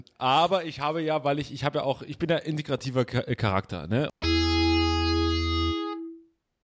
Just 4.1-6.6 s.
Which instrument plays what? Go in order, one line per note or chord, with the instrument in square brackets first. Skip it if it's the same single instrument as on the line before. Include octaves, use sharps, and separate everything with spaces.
[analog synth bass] E2 [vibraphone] E4 [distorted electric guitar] G#4